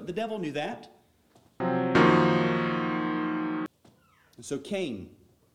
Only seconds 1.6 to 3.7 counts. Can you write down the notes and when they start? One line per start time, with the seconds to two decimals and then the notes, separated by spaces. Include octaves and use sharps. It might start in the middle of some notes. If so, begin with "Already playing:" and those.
Already playing: C3 F3 F#3 C4
1.95 F#2 D#3 F3 A#3 D#4 F#4